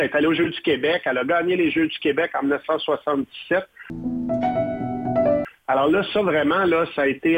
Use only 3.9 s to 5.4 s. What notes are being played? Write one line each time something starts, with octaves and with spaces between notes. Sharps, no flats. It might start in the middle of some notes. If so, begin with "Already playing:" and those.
Already playing: A2 E3 B3
B3
B2 E5
F#5
B2 E5
B2
B2 F#5
E5
D5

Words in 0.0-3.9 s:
elle est allée aux Jeux du Québec, elle a gagné les Jeux du Québec en 1977.